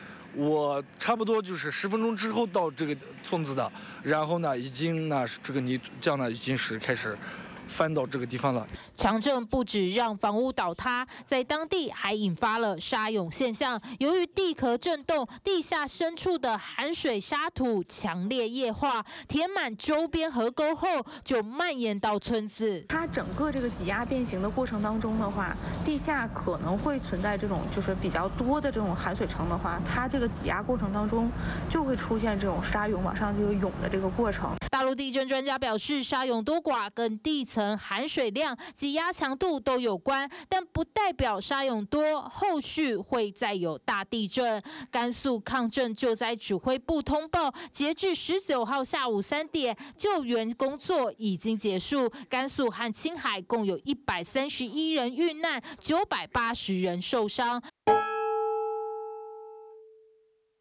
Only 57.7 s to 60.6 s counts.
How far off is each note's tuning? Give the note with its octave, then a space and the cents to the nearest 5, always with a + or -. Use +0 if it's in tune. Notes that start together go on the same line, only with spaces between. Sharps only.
A4 +0 G#5 +0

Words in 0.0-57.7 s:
我差不多就是十分钟之后到这个村子的，然后呢，已经呢这个泥浆呢已经是开始。翻到这个地方了。强震不止让房屋倒塌，在当地还引发了沙涌现象。由于地壳震动，地下深处的含水沙土强烈液化，填满周边河沟后，就蔓延到村子。它整个这个挤压变形的过程当中的话，地下可能会存在这种就是比较多的这种含水层的话，它这个挤压过程当中就会出现这种沙涌往上这个涌的这个过程。大陆地震专家表示，沙涌多寡跟地层。含水量、挤压强度都有关，但不代表沙涌多，后续会再有大地震。甘肃抗震救灾指挥部通报，截至十九号下午三点，救援工作已经结束。甘肃和青海共有一百三十一人遇难，九百八十人受伤。